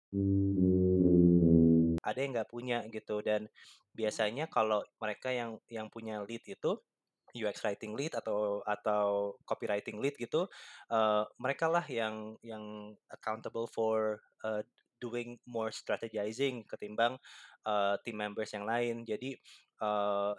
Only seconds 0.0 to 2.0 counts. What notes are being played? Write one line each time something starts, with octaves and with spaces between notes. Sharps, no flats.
G2
F#2
F2
E2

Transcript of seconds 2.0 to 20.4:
ada yang nggak punya gitu. Dan biasanya kalau mereka yang yang punya lead itu UX writing lead atau atau copywriting lead gitu, uh, mereka lah yang yang accountable for uh, doing more strategizing ketimbang uh, team members yang lain. Jadi uh,